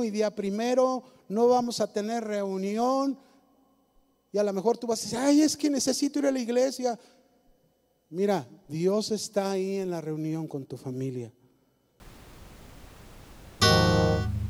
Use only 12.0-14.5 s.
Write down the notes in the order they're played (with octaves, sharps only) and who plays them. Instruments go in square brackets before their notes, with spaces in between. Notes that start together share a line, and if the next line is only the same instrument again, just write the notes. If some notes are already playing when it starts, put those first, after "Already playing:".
[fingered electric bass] D#1 G#2 [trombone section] D#3 [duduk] F3 [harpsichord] F#4 G4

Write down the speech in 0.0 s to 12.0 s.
y día primero, no vamos a tener reunión? Y a lo mejor tú vas a decir, ay, es que necesito ir a la iglesia. Mira, Dios está ahí en la reunión con tu familia.